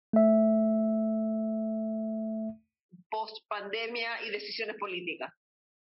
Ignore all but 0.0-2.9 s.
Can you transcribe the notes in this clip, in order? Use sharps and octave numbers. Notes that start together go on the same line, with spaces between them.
A3 E5